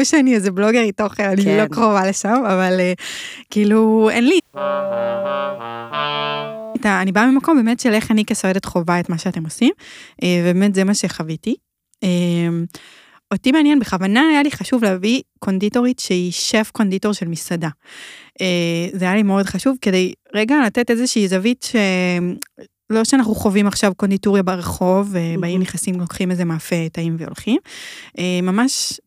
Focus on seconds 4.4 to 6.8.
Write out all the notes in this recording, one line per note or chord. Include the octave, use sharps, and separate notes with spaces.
C#3 G3
A#2
C#3
A#2
D3 A3
A3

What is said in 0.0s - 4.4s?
שאני איזה בלוגרית אוכל, אני כן. לא קרובה לשם, אבל אה, כאילו, אין לי